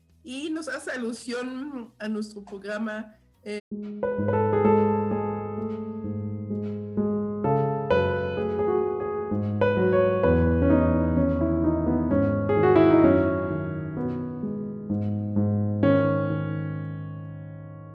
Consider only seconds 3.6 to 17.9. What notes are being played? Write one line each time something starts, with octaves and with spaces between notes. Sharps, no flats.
G#3
B4
G#2
B4
A4
G#4
G#3 A4
G#3 G#4
A3
G#2
G#3
G#3
C#3 A4
F#2 B4
A3 G#4
G#4
F#4
A3
G#4
G#2
B4
F#3
C#5
E2 B4
C#4
E2 D#4
D#3 C#4
E4
D#3 D#4
B3
G#2 C#4
G#4
D#3
F#4
E4
D#4
F#2 C#4
D#3
B2 B3
G#3
G#2
G#2
D#3 C#4
D#3